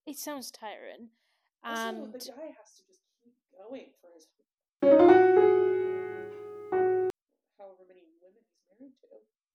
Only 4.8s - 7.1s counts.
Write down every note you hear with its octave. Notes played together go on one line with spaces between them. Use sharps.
C#4
D#4
F4
F#4
G#4
F#4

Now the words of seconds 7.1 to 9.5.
however many women he's married to.